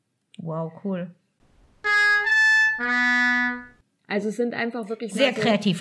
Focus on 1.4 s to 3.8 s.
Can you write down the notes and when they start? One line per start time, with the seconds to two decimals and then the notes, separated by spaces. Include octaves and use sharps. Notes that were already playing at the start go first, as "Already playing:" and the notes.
1.85 G#4
2.25 A5
2.80 B3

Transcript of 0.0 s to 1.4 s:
Wow, cool.